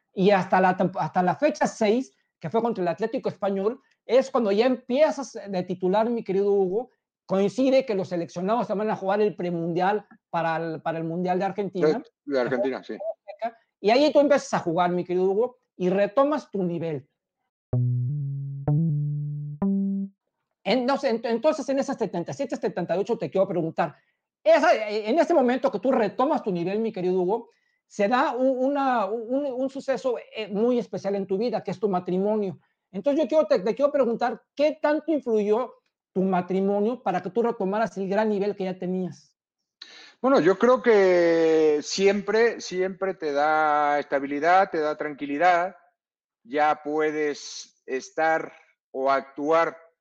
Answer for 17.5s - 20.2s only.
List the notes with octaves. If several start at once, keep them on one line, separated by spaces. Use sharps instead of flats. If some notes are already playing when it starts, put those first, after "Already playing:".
B2
D3
C#3
D3
E3
D3
G3